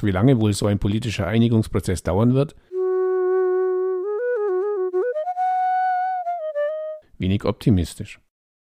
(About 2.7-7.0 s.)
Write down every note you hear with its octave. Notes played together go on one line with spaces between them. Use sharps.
F#4
G#4
B4
G#4
F#4
G#4
F#4
F#4
B4
D#5
F#5
F#5
F5
D#5
D5
D#5